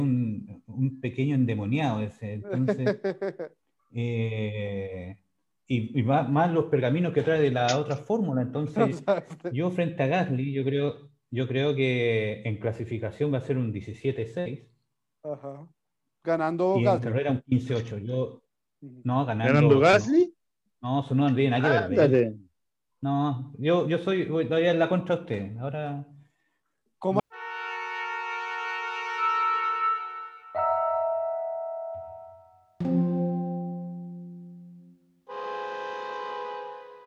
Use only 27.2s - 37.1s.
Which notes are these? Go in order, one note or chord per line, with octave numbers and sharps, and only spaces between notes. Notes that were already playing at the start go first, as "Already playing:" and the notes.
F#4 A4 A#4
E6
D#5 E5 F#5 A#5 E6
F3 C4
G#4 B4 C5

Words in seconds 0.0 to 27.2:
un, un pequeño endemoniado ese. Entonces, eh, y, y más, más los pergaminos que trae de la otra fórmula. Entonces, yo frente a Gasly, yo creo, yo creo que en clasificación va a ser un 17-6 Ajá. Ganando y en Gasly. carrera un 15-8. Yo, no, ganando. ¿Ganando Gasly? No, eso no tiene nada que ver. Ándale. No, yo, yo soy voy todavía en la contra de usted. Ahora, ¿Cómo